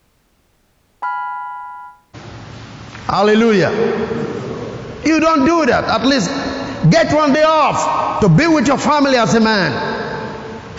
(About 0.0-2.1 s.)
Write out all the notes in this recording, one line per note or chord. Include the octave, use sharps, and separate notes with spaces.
G#5 B5 F6